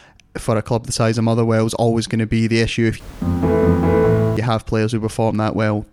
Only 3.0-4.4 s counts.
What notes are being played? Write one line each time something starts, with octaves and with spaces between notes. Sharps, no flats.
F2
E3 A3
F2
E3 A3
A2